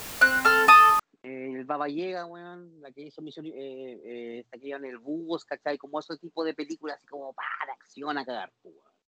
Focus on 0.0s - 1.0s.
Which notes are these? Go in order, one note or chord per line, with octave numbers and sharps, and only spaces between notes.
C4 F#6
A4 F6
A4 D#6